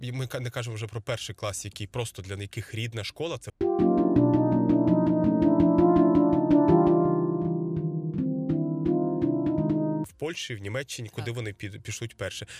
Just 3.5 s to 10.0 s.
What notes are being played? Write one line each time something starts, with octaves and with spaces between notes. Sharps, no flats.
F4 G4
F#3 A#3 C#4 D#4 F4
D4 E4
B2 D4
D#4
F#3 A#3 C#4
D4 E4
F3 D#4
D#4
A3 C#4 D#4
D4 E4
F3 D4 E4
D#4 F4
A3 C#4 D4 E4
D4
C#3 D#4
D4 E4
E3 G3 F4 G4
D#4 F4
C#3
E3 G3
D#3
G3 C4
D#3 D4 E4
G3 C4 D#4 F4
C3 D4 E4
D#4
D#3 G#3
D#4